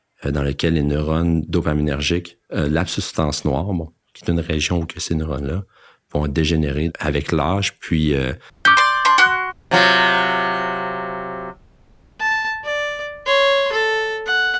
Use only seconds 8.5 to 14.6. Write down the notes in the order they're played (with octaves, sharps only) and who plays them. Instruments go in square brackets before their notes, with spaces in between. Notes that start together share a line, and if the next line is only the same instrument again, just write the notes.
[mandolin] C#4 [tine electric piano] D6 G6
[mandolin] D5 C6
D4 C6
F#4 C6 F#6
[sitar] C3 F#3 F4
[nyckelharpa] A5
D5
C#5 C6
A4
F#5